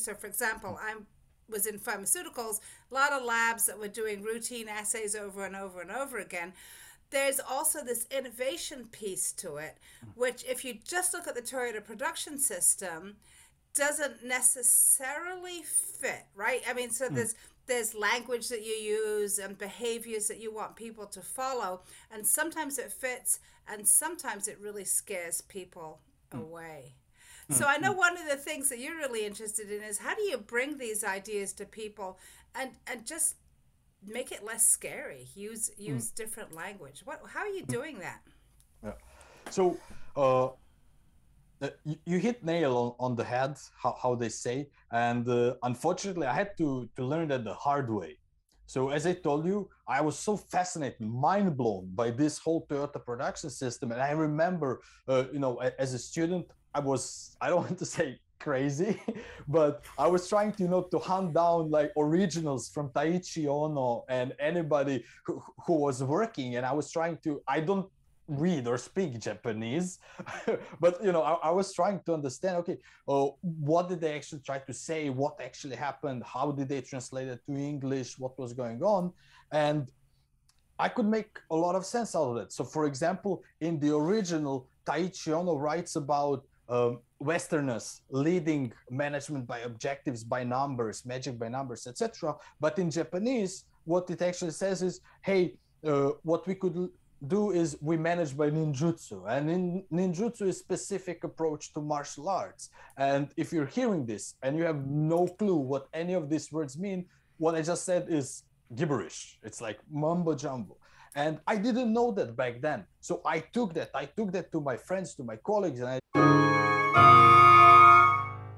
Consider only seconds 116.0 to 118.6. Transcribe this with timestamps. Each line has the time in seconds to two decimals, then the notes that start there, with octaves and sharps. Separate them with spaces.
116.15 G#2 D3 E4 G#5 C#6 D#6
116.95 G#1 C3 A#3 F4 F5 D#6 F#7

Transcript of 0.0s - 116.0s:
So, for example. I'm was in pharmaceuticals, a lot of labs that were doing routine assays over and over and over again. There's also this innovation piece to it, which, if you just look at the Toyota production system, doesn't necessarily fit, right? I mean, so mm. there's there's language that you use and behaviors that you want people to follow, and sometimes it fits, and sometimes it really scares people mm. away. So I know one of the things that you're really interested in is how do you bring these ideas to people and and just make it less scary. Use use mm. different language. What how are you mm. doing that? Yeah. So uh, uh, you, you, hit nail on, on the head, how, how they say, and uh, unfortunately, I had to to learn that the hard way. So as I told you, I was so fascinated, mind blown by this whole Toyota production system, and I remember, uh, you know, as a student, I was I don't want to say crazy, but I was trying to you know to hunt down like originals from Taiichi Ohno and anybody who, who was working, and I was trying to I don't read or speak Japanese, but you know, I, I, was trying to understand. Okay, oh, what did they actually try to say? What actually happened? How did they translate it to English? What was going on? And I could make a lot of sense out of it. So, for example, in the original, Taiichi Ohno writes about um, Westerners leading management by objectives, by numbers, magic by numbers, etc. But in Japanese, what it actually says is, hey, uh, what we could do is we manage by ninjutsu. And in ninjutsu is specific approach to martial arts. And if you're hearing this and you have no clue what any of these words mean what i just said is gibberish. It's like mumbo jumbo and i didn't know that back then. So i took that i took that to my friends to my colleagues and i